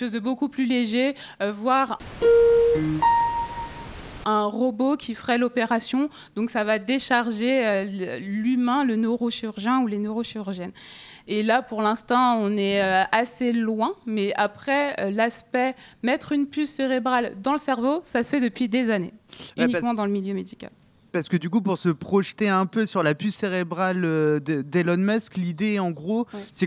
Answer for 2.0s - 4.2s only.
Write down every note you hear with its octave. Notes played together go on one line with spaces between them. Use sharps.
A#4
D#3
A#5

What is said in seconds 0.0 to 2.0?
chose de beaucoup plus léger, euh, voire